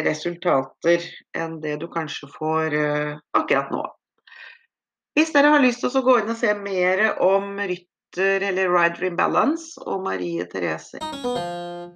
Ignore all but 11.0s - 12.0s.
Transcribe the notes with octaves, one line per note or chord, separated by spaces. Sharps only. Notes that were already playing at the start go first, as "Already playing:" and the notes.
D#4
C#4
B3
F3